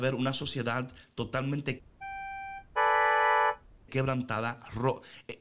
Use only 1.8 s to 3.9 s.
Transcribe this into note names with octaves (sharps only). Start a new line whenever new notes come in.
G5
A4 B4 D5 G#5 B5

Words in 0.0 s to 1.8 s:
ver una sociedad totalmente